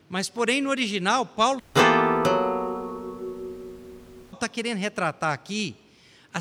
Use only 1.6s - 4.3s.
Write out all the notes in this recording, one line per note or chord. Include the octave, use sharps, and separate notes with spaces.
E3 A#3 B3 F4 G4 A4
F#3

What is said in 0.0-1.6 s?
Mas, porém, no original, Paulo